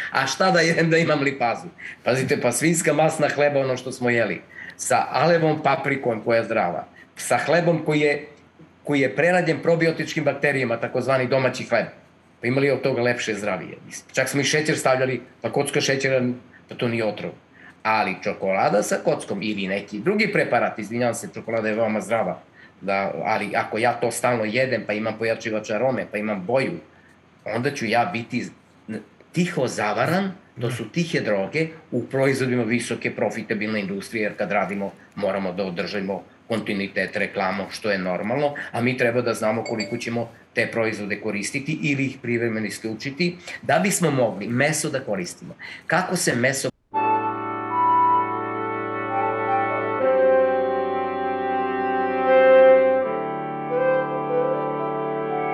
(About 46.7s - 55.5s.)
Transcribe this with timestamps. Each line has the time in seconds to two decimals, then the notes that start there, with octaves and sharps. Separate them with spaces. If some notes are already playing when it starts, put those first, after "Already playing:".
46.94 A2 G3 D4 F#4 A4 A5
47.70 B5
49.10 G5
49.21 A5
49.47 G5
49.68 D5
49.72 E5
49.97 G2 F#3 C4 G4 C5
52.26 C5
53.02 D3 F#3 A3 E4 G4
53.70 B4
53.77 C5
54.28 B4
54.41 C5
54.54 D5
54.79 E5
55.05 E5
55.30 F#5